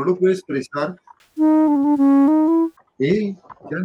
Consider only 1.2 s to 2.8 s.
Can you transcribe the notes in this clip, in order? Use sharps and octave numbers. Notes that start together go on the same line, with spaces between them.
D#4
D4
C#4
D4
C#4
D#4
E4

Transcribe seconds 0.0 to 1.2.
lo puede expresar,